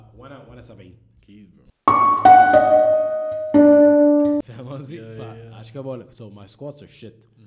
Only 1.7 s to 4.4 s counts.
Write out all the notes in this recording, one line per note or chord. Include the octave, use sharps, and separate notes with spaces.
C#6
F#5
D#5
D4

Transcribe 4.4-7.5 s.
فاهم قصدي؟ Yeah, yeah, yeah. فعشان كده بقول لك so my squats are shit